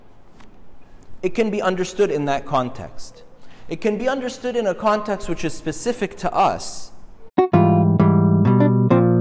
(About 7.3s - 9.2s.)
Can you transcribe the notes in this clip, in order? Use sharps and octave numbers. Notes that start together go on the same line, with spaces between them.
F#4
G#2 E3 G3 F4
G#2 E3 G3
B2 G3
D4
A#2 F3 C4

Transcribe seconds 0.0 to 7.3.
It can be understood in that context. It can be understood in a context which is specific to us.